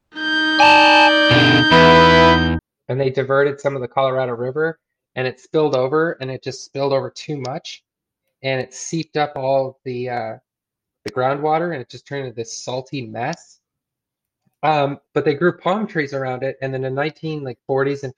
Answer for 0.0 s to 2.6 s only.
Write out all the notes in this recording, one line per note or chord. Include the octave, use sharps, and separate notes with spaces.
D#4 G6
D5 G#5 A5
B2 D3
E2 B3 E4 B4